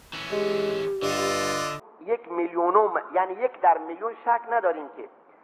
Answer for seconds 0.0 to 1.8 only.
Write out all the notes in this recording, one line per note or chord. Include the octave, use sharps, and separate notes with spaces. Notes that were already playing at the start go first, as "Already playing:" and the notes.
E3 C#4
G#3 G4
G2 D3 F4 D5 D#5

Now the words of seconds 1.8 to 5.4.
یک میلیونوم یعنی یک در میلیون شک نداریم که